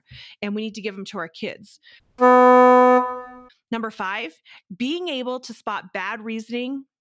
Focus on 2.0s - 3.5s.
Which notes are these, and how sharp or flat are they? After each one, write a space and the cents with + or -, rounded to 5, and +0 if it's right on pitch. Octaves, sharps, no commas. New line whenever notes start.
B3 +25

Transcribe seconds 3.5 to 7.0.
Number five, being able to spot bad reasoning